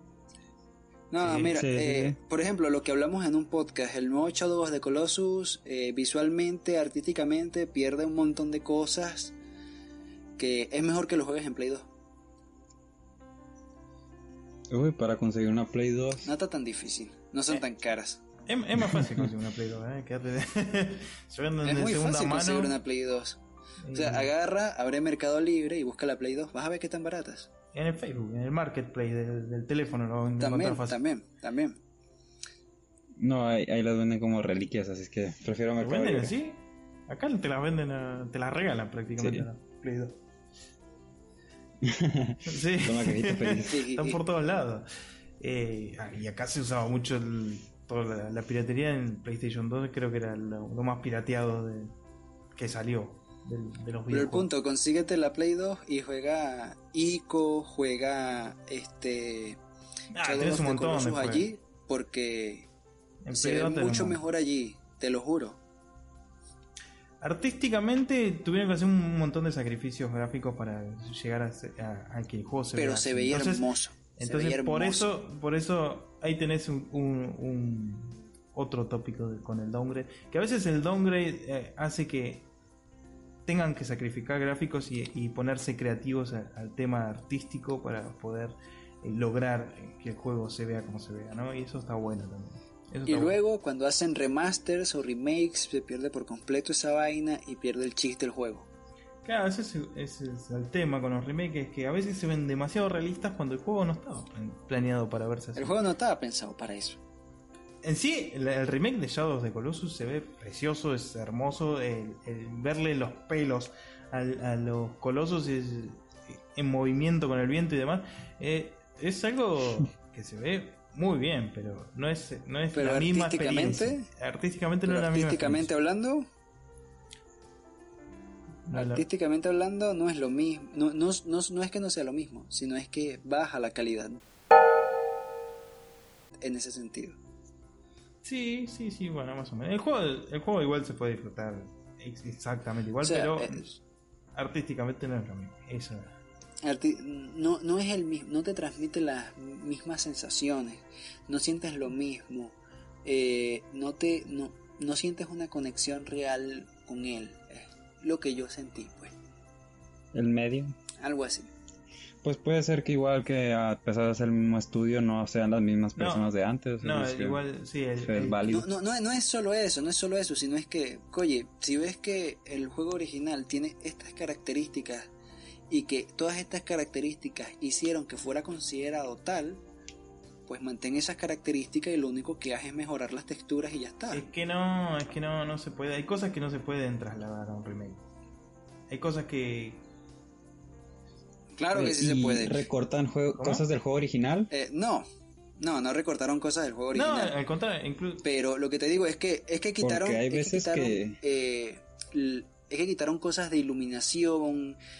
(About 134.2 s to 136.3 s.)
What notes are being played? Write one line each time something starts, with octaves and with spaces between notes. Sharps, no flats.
A#4 C5 D#5 F#5 G5 A5